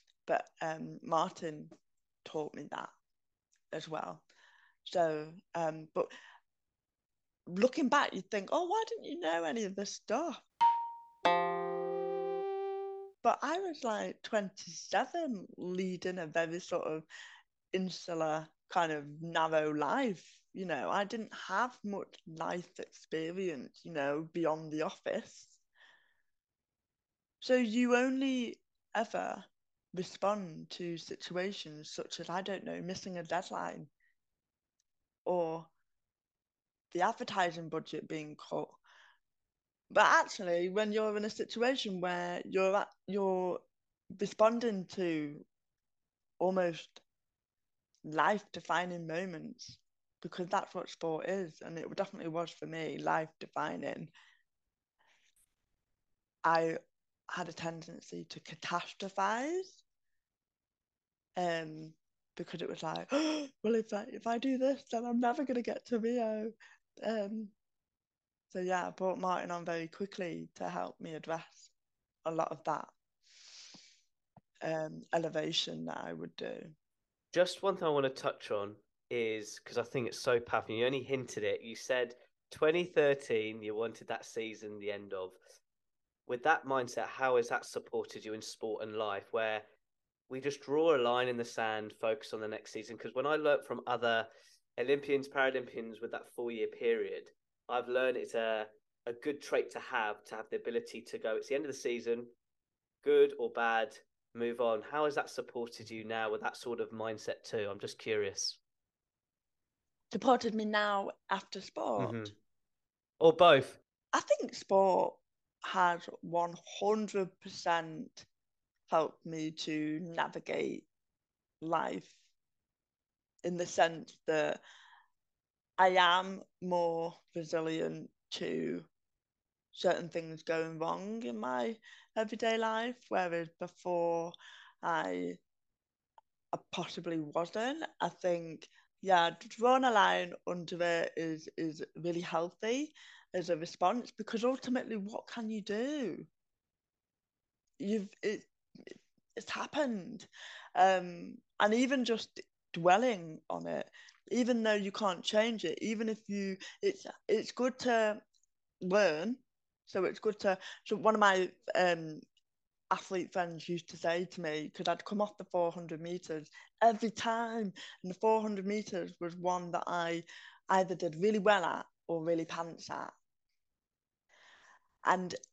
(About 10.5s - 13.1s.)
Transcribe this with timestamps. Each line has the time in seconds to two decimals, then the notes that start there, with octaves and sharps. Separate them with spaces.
10.61 A#5
11.25 F3 G4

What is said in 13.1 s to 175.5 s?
But I was like 27, leading a very sort of insular, kind of narrow life. You know, I didn't have much life experience, you know, beyond the office. So you only ever respond to situations such as, I don't know, missing a deadline or the advertising budget being cut. But actually, when you're in a situation where you're at, you're responding to almost life-defining moments, because that's what sport is, and it definitely was for me, life-defining. I had a tendency to catastrophize um, because it was like, oh, well, if I if I do this, then I'm never going to get to Rio. Um, so yeah, I brought Martin on very quickly to help me address a lot of that um, elevation that I would do. Just one thing I want to touch on is because I think it's so powerful. You only hinted it. You said 2013, you wanted that season, the end of. With that mindset, how has that supported you in sport and life? Where we just draw a line in the sand, focus on the next season. Because when I learnt from other Olympians, Paralympians with that four year period, I've learned it's a, a good trait to have to have the ability to go, it's the end of the season, good or bad, move on. How has that supported you now with that sort of mindset too? I'm just curious. Supported me now after sport? Mm-hmm. Or both? I think sport has 100% helped me to navigate life in the sense that I am more resilient to certain things going wrong in my everyday life, whereas before I, I possibly wasn't. I think, yeah, drawing a line under it is is really healthy as a response because ultimately, what can you do? You've it, it's happened um, and even just dwelling on it even though you can't change it even if you it's it's good to learn so it's good to so one of my um athlete friends used to say to me because I'd come off the 400 meters every time, and the 400 meters was one that I either did really well at or really pants at. And